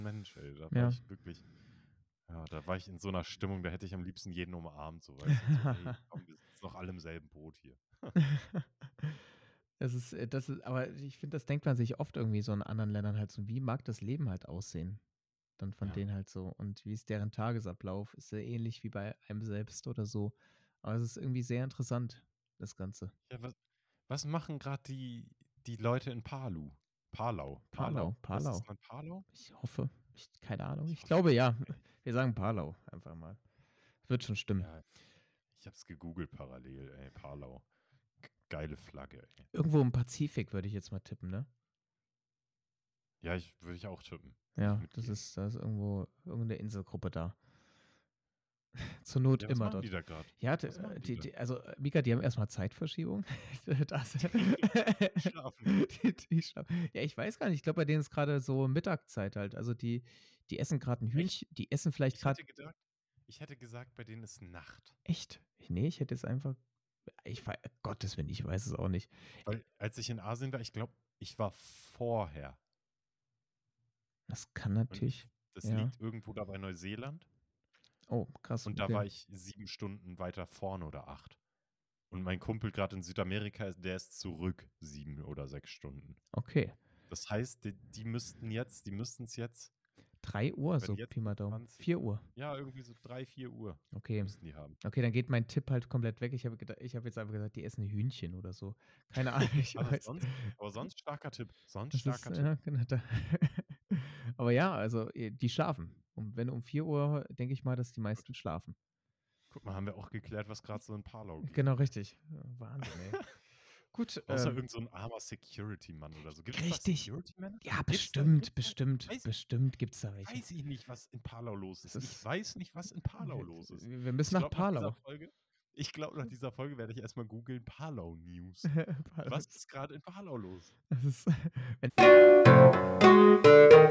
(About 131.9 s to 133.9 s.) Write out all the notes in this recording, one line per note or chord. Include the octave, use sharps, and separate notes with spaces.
D4 F4 F#4
A2 C3 F3
F#2
G#3 F#4
D3
D#3 A#4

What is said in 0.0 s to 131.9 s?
ein Mensch, ey? Da war Ja. ich wirklich, ja, da war ich in so einer Stimmung, da hätte ich am liebsten jeden umarmt, so, du, so, hey, komm, wir sitzen doch alle im selben Boot hier. Das ist, äh, das ist, aber ich finde, das denkt man sich oft irgendwie so in anderen Ländern halt so, wie mag das Leben halt aussehen? Dann von Ja. denen halt so. Und wie ist deren Tagesablauf? Ist ja ähnlich wie bei einem selbst oder so. Aber es ist irgendwie sehr interessant, das Ganze. Ja, was, was machen gerade die, die Leute in Palu? Palau. Palau, Palau. ist dann Palau? Ich hoffe, ich, keine Ahnung. Ich Ich glaube ja. Wir sagen Palau einfach mal. Wird schon stimmen. Ja, ich habe es gegoogelt parallel, ey, Palau. Geile Flagge, ey. Irgendwo im Pazifik würde ich jetzt mal tippen, ne? Ja, ich würde ich auch tippen. Ja, das ist, da ist irgendwo irgendeine Inselgruppe da. Zur Not Ja, immer dort. die da? Ja, äh, die die, also äh, Mika, die haben erstmal Zeitverschiebung. das, Schlafen. die, schlafen. Ja, ich weiß gar nicht. Ich glaube, bei denen ist gerade so Mittagszeit halt. Also die, die essen gerade ein? Hühnchen. Die essen vielleicht Ich gerade. ich hätte gesagt, bei denen ist Nacht. Echt? Nee, ich hätte jetzt einfach. Ich weiß, Gottes Willen, ich weiß es auch nicht. Weil als ich in Asien war, ich glaube, ich war vorher. Das kann Und ich, natürlich. das Ja. liegt irgendwo da bei Neuseeland. Oh, krass. Und da Okay. war ich sieben Stunden weiter vorne oder acht. Und mein Kumpel gerade in Südamerika, der ist zurück sieben oder sechs Stunden. Okay. Das heißt, die, die müssten jetzt, die müssten es jetzt, 3 Uhr, so Pi mal Daumen. 20 4 Uhr. ja, irgendwie so drei, vier Uhr Okay. müssten die haben. Okay, dann geht mein Tipp halt komplett weg. Ich habe ich hab jetzt einfach gesagt, die essen Hühnchen oder so. Keine Ahnung. Aber sonst, aber sonst starker Tipp. Sonst Das ist, starker Tipp. ja, genau. Aber ja, also eh, die schlafen. Und wenn um 4 Uhr, denke ich mal, dass die meisten schlafen. Guck mal, haben wir auch geklärt, was gerade so in Palau geht. Genau, richtig. Wahnsinn, ey. Gut. Außer Ähm, irgend so ein armer Security-Mann oder so. Gibt es da Richtig. Security-Männer? ja, Gibt's bestimmt, gibt's bestimmt, weiß- bestimmt gibt es da welche. Weiß ich nicht, was in Palau los ist. Das Ich ist- weiß nicht, was in Palau los ist. Wir müssen Ich nach glaub, Palau. Ich glaube, nach dieser Folge werde ich erstmal googeln Palau News. Palau. Was ist gerade in Palau los? Wenn